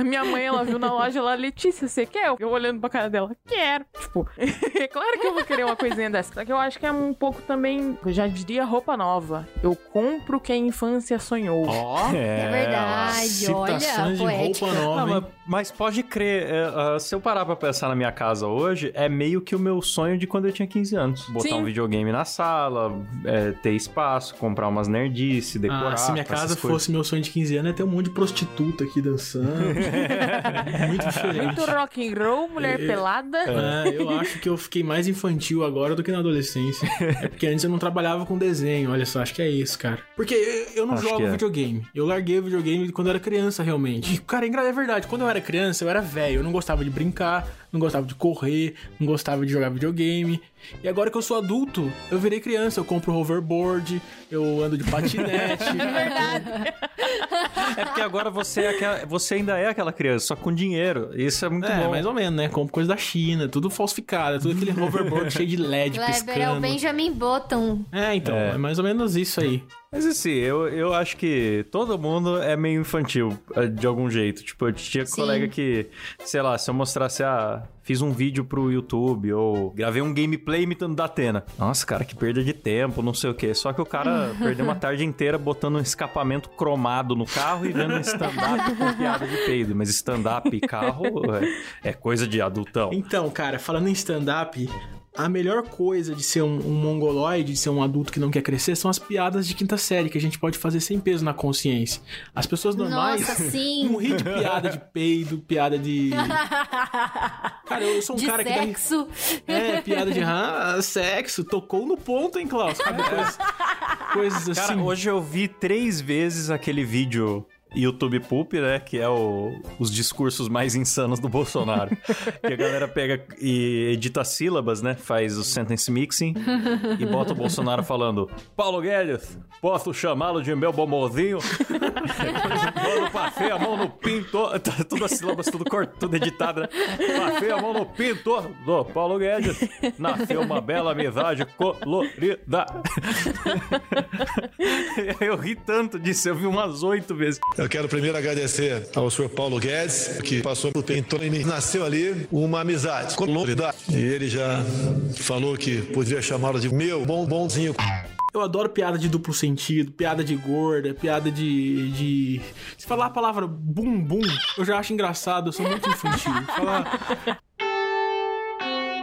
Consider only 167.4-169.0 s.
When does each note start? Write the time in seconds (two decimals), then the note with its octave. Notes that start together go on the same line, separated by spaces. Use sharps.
167.61 G4 A4
168.61 C4 F#4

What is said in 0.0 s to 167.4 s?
minha mãe, ela viu na loja, ela, Letícia, você quer? Eu olhando pra cara dela, quero. Tipo, é claro que eu vou querer uma coisinha dessa. Só que eu acho que é um pouco também, eu já diria roupa nova. Eu compro o que a infância sonhou. Ó, É verdade, olha, de poética. roupa Ah, nova, mas, hein? mas pode crer, é, ah, se eu parar pra pensar na minha casa hoje, é meio que o meu sonho de quando eu tinha 15 anos. Botar Sim. um videogame na sala, é, ter espaço, comprar umas nerdice, decorar. Ah, se minha casa coisas. fosse meu sonho de 15 anos, ia ter um monte de prostituta aqui dançando. Muito diferente. Muito rock and roll, mulher É, pelada. É, eu acho que eu fiquei mais infantil agora do que na adolescência. É porque antes eu não trabalhava com desenho, olha só, acho que é isso, cara. Porque eu, eu não Acho jogo é. videogame. Eu larguei o videogame quando eu era criança, realmente. E, cara, é verdade, quando eu era criança, eu era velho. Eu não gostava de brincar, não gostava de correr, não gostava de jogar videogame. E agora que eu sou adulto, eu virei criança. Eu compro hoverboard, eu ando de patinete. É porque agora você, é aquela- você ainda é aquela criança, só com dinheiro. Isso é muito É, bom. mais ou menos, né? Compro coisa da China, tudo falsificado, tudo aquele hoverboard cheio de LED Kleber é o piscando. Benjamin Button. É, então, é. É. mais ou menos isso aí. Mas assim, eu, eu acho que todo mundo é meio infantil, eh, de algum jeito. Tipo, eu tinha Sim. colega que, sei lá, se eu mostrasse, ah, fiz um vídeo pro YouTube ou gravei um gameplay imitando da Atena. Nossa, cara, que perda de tempo, não sei o quê. Só que o cara perdeu uma tarde inteira botando um escapamento cromado no carro e vendo um stand-up com piada de peido. Mas stand-up e carro é, é coisa de adultão. Então, cara, falando em stand-up, a melhor coisa de ser um, um mongoloide, de ser um adulto que não quer crescer, são as piadas de quinta série, que a gente pode fazer sem peso na consciência. As pessoas normais Nossa, sim. não ri de piada de peido, piada de. Cara, eu sou um de cara que dá. sexo. É, piada de ah, sexo, tocou no ponto, hein, Klaus? Sabe, coisas, coisas assim. Cara, hoje eu vi três vezes aquele vídeo YouTube Poop, né? Que é o- os discursos mais insanos do Bolsonaro. que a galera pega e edita sílabas, né? Faz o sentence mixing e bota o Bolsonaro falando: Paulo Guedes, posso chamá-lo de meu bomozinho? Quando passei a mão no pinto. Tá tudo as sílabas, tudo cortado, tudo editado, né? Passei a mão no pinto do Paulo Guedes. Nasceu uma bela amizade colorida. Eu ri tanto disso, eu vi umas oito vezes. Eu quero primeiro agradecer ao senhor Paulo Guedes, que passou por pintor e nasceu ali uma amizade. com. E ele já falou que poderia chamá-lo de meu bombonzinho. Eu adoro piada de duplo sentido, piada de gorda, piada de. de... Se falar a palavra bumbum, eu já acho engraçado, eu sou muito infantil. Falar